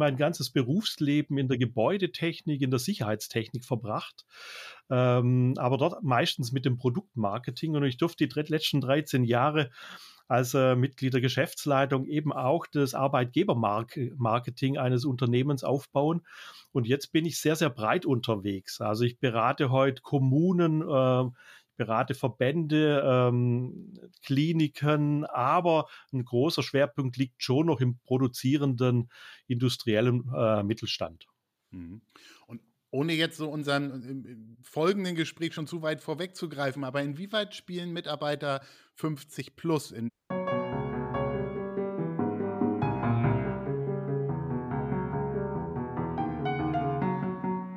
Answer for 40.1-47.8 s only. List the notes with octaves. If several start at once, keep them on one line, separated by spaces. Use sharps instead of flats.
F#3 C#5
B2 C#5
C#2
B2
C#2 C#5
G3
G3
G3
E3
G#2
G3
G#2
C2 G#5
A#2
C2
G3
C#3
G3
C#3
E2
B2
C#2
F#3
C#2
G3
E2
B2
E2
D#2 G5
C#3
F#5
D#2
F5
C#3
F#3
F#3
F#3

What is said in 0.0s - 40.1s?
mein ganzes Berufsleben in der Gebäudetechnik, in der Sicherheitstechnik verbracht, ähm, aber dort meistens mit dem Produktmarketing. Und ich durfte die letzten 13 Jahre als äh, Mitglied der Geschäftsleitung eben auch das Arbeitgebermarketing eines Unternehmens aufbauen. Und jetzt bin ich sehr, sehr breit unterwegs. Also ich berate heute Kommunen, äh, berate Verbände, ähm, Kliniken, aber ein großer Schwerpunkt liegt schon noch im produzierenden industriellen äh, Mittelstand. Mhm. Und ohne jetzt so unseren folgenden Gespräch schon zu weit vorwegzugreifen, aber inwieweit spielen Mitarbeiter 50 plus in